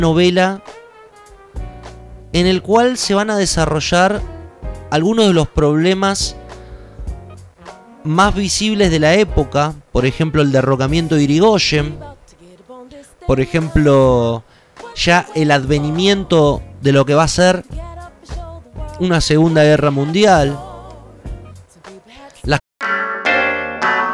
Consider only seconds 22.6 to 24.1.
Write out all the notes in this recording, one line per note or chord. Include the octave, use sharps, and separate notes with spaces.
G3 A3 C#4
D#2 C#4 D4 C5
B2 F#3 A3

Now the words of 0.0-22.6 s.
novela en el cual se van a desarrollar algunos de los problemas más visibles de la época, por ejemplo el derrocamiento de Irigoyen, por ejemplo ya el advenimiento de lo que va a ser una Segunda Guerra Mundial, las